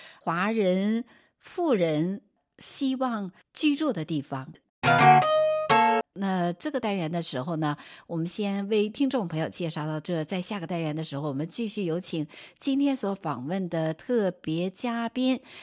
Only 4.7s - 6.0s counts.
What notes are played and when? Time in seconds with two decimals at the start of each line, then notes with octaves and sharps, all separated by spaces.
4.83 B2 D#3 B4 F5
4.99 D3 A#3 F#4
5.22 D#5
5.70 A#3 A4 C#5